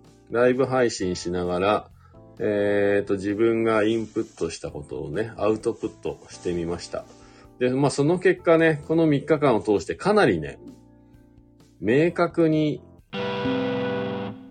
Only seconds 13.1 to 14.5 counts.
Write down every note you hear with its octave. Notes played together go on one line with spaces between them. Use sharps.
A2 C3 G3 B4
C4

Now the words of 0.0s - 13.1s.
ライブ配信しながら、えっ、ー、と自分がインプットしたことをね、アウトプットしてみました。で、まあその結果ね、この3日間を通してかなりね、明確に、